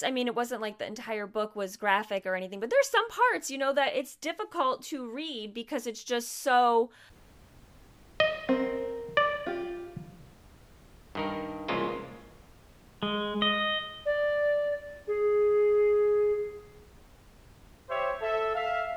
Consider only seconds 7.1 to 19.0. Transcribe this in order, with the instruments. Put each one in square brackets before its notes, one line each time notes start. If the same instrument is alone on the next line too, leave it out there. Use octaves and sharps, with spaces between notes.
[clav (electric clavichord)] D#5
[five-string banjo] C4 A#4
[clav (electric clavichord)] D5
[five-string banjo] F4 G4
[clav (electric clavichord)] G2 D#3 A#4
C2 C#3 E3 G#3 A#3 F4
[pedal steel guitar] G#3
D#5
[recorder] D5
G#4
[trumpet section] G4 C5 C#5 E5
A4 E5
E5 F5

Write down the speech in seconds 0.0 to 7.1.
I mean, it wasn't like the entire book was graphic or anything, but there's some parts, you know, that it's difficult to read because it's just so